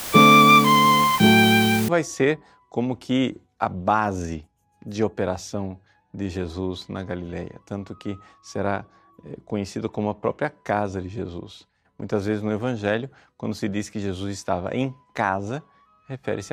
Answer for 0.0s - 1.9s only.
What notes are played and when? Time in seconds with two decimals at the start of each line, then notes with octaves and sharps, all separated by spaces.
0.13 D3 A3 C4 D6
0.67 C6
1.20 A2 F#3 A3 G5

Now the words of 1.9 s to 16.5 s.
vai ser como que a base de operação de Jesus na Galileia, tanto que será eh, conhecida como a própria casa de Jesus. Muitas vezes no Evangelho, quando se diz que Jesus estava em casa, refere-se